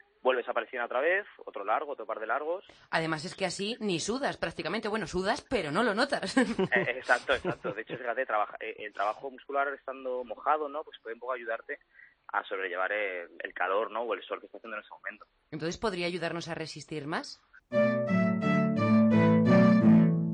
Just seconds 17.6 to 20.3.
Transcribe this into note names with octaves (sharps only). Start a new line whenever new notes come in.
B2 A3 D5
A2 F#3 A3 E5
D3 F#3 A3 E5
A2 A3 D5
A2 E3 A3 B4
B2 F#3 A3 D5
A2 E3 A3